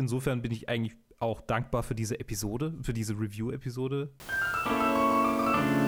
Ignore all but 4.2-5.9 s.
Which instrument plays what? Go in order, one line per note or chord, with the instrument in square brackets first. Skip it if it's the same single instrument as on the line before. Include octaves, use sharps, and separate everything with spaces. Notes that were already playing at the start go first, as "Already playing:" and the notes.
[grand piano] G6
F6
E6
[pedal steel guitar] A#3 C#4 E4 A4 C#5 [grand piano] D6
[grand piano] E6
C#6
C#6
D6
D6
E6
[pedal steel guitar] C#3 F3 A3 D4 [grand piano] D6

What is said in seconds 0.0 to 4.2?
Insofern bin ich eigentlich auch dankbar für diese Episode, für diese Review-Episode.